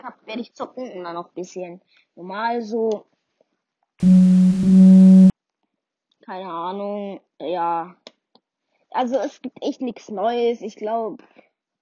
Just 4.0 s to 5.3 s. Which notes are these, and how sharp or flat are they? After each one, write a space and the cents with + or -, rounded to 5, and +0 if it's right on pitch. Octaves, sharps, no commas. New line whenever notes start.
F#3 -10
F#3 +30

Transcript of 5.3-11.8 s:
Keine Ahnung. Ja. Also es gibt echt nichts Neues. Ich glaube,